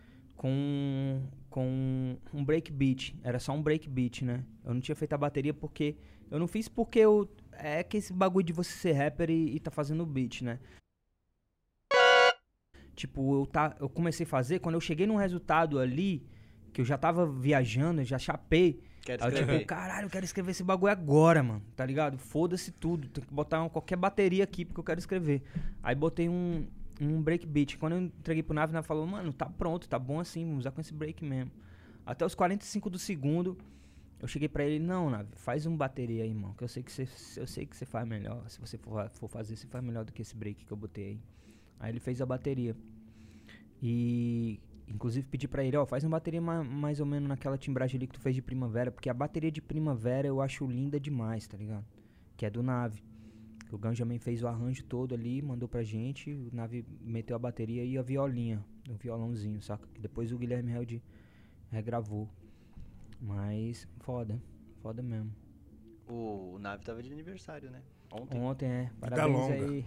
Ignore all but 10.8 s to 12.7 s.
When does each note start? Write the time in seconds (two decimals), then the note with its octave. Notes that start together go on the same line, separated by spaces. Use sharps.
11.91 C#5
11.94 B4
11.96 F#5
11.99 F5